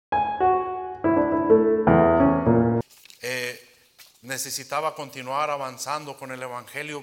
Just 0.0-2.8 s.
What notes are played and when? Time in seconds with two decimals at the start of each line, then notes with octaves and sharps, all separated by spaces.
0.12 G#5
0.40 F#4
1.04 E4
1.16 D4
1.32 E4
1.50 A3
1.87 E2
2.20 C#4
2.46 A#2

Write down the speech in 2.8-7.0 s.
eh, necesitaba continuar avanzando con el Evangelio.